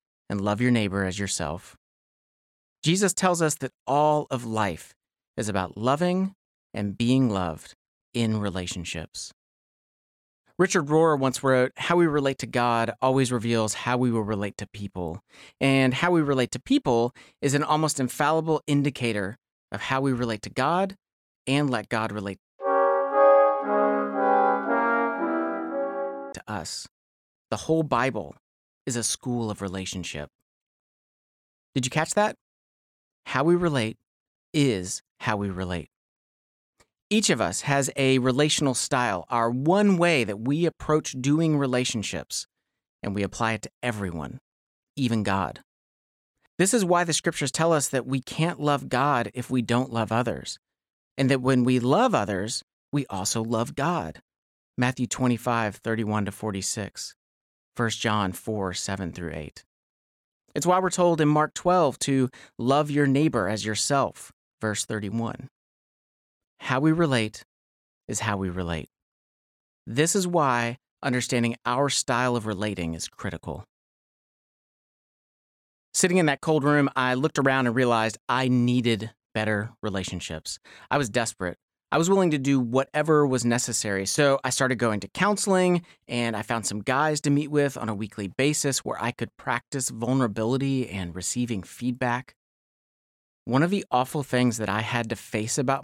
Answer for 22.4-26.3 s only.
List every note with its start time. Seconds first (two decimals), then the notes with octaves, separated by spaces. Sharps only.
22.62 C#4 G4 A#4 C#5
23.12 D#4 G#4 C#5 G5
23.63 G#3 C#4 G#4 B4 D#5
24.14 G#3 C#4 G4 B4 G5
24.65 A#3 C#4 E4 A#4 E5
25.17 G3 B3 E4
25.67 C#4 G4 C#5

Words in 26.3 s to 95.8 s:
to us. The whole Bible is a school of relationship. Did you catch that? How we relate is how we relate. Each of us has a relational style, our one way that we approach doing relationships, and we apply it to everyone, even God. This is why the scriptures tell us that we can't love God if we don't love others, and that when we love others, we also love God. Matthew 25, 31 to 46, 1 John 4, 7 through 8. It's why we're told in Mark 12 to love your neighbor as yourself, verse 31. How we relate is how we relate. This is why understanding our style of relating is critical. Sitting in that cold room, I looked around and realized I needed better relationships. I was desperate. I was willing to do whatever was necessary. So I started going to counseling and I found some guys to meet with on a weekly basis where I could practice vulnerability and receiving feedback. One of the awful things that I had to face about